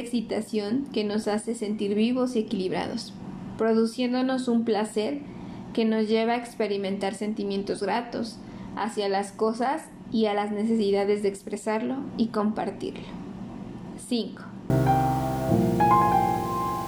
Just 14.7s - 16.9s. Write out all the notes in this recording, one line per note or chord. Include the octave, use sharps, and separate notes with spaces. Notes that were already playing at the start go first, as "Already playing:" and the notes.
Already playing: C2 C3 D#3
G5
C2 A#2 F3 A#3
G#5
C6
G#5
G5